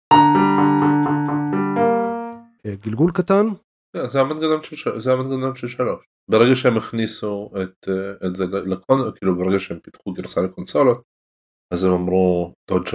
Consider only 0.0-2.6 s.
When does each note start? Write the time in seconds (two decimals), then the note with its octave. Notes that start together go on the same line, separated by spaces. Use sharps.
0.11 D3 A#5
0.35 G3
0.58 D3
0.82 D3
1.06 D3
1.28 D3
1.53 G3
1.76 A#3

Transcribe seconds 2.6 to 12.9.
אה, גלגול קטן. כן, זה המנגנון של, זה המנגנון של שלוש. ברגע שהם הכניסו את, את זה לקון, כאילו ברגע שהם פיתחו גרסה לקונסולות, אז הם אמרו dodge